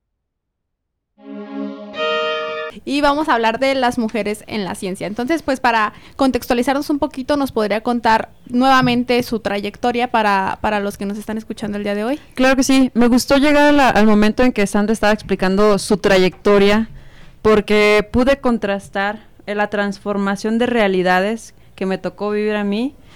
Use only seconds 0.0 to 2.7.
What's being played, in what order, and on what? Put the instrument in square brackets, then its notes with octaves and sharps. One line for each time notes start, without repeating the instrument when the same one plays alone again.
[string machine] G#3 C#4
[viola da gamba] A#4 D#5 [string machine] D6 A6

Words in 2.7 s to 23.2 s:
y vamos a hablar de las mujeres en la ciencia. Entonces, pues para contextualizarnos un poquito, ¿nos podría contar nuevamente su trayectoria para, para los que nos están escuchando el día de hoy? Claro que sí, me gustó llegar al momento en que Sandra estaba explicando su trayectoria, porque pude contrastar la transformación de realidades que me tocó vivir a mí